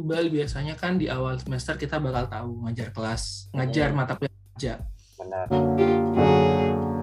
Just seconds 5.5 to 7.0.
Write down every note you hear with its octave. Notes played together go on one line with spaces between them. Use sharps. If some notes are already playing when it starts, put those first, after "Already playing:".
Already playing: F#2 D3 F#3 A#3
F4 G4
F#2 D3 F#3 A#3 F#4 G#4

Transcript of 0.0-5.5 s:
bal biasanya kan di awal semester kita bakal tahu ngajar kelas, ngajar Hmm. mata kuliah aja. Benar.